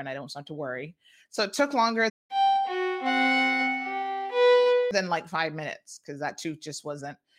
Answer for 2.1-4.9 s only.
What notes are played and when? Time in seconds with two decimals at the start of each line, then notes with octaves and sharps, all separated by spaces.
2.32 G5
2.67 F#4
3.02 C4 F#5
3.83 G4
4.31 B4